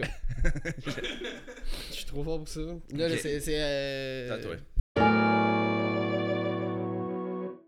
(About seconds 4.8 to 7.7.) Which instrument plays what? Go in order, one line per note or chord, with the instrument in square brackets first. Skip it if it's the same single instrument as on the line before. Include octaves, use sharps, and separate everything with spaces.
[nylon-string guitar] A2 [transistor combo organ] F#3 B3 C#5 [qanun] A#4 G#5 [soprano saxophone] D5